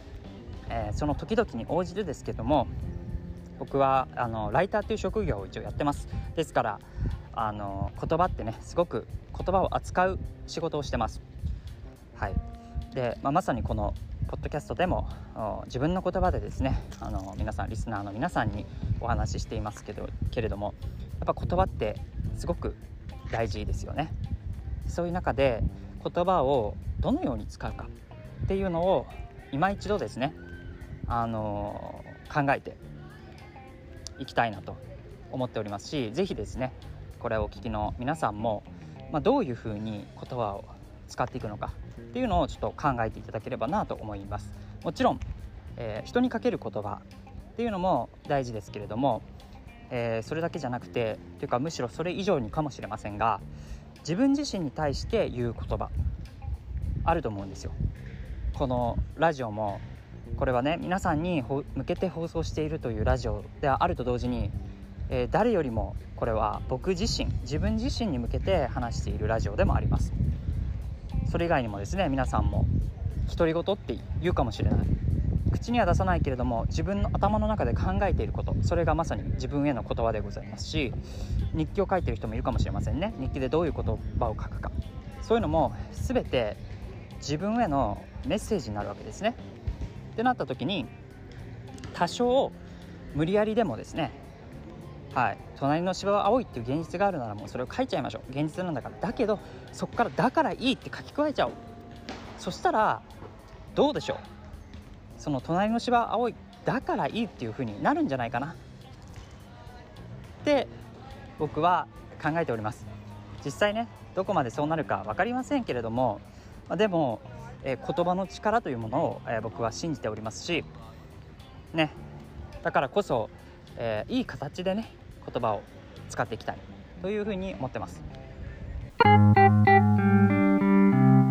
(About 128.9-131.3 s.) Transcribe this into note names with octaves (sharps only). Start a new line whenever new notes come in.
A#4
G#2 G#4
G#2 G4
G#2 G4
G3
D4
G3
C3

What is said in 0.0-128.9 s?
えー、その時々に応じてですけども僕はあのライターという職業を一応やってます。ですからあの言葉ってねすごく言葉を扱う仕事をしてます。はい。で、まあ、まさにこのポッドキャストでも自分の言葉でですねあの皆さんリスナーの皆さんにお話ししていますけどけれどもやっぱ言葉ってすごく大事ですよね。そういう中で言葉をどのように使うかっていうのを今一度ですねあの考えていきたいなと思っておりますし是非ですねこれをお聞きの皆さんも、まあ、どういうふうに言葉を使っていくのかっていうのをちょっと考えていただければなと思います。もちろん、えー、人にかける言葉っていうのも大事ですけれども、えー、それだけじゃなくてというかむしろそれ以上にかもしれませんが自分自身に対して言う言葉。あると思うんですよ。このラジオもこれはね皆さんに向けて放送しているというラジオではあると同時に、えー、誰よりもこれは僕自身自分自身に向けて話しているラジオでもあります。それ以外にもですね皆さんも独り言って言うかもしれない。口には出さないけれども自分の頭の中で考えていることそれがまさに自分への言葉でございますし日記を書いてる人もいるかもしれませんね。日記でどういう言葉を書くか。そういうのも全て自分へのメッセージになるわけですね。ってなった時に多少無理やりでもですねはい隣の芝は青いっていう現実があるならもうそれを書いちゃいましょう。現実なんだから。だけどそこからだからいいって書き加えちゃおう。そしたらどうでしょう？その隣の芝青いだからいいっていう風になるんじゃないかな。って僕は考えております。実際ねどこまでそうなるか分かりませんけれども、まあ、でも、えー、言葉の力というものを、えー、僕は信じておりますしね。だからこそ、えー、いい形でね言葉を使っていきたい。というふうに思ってます。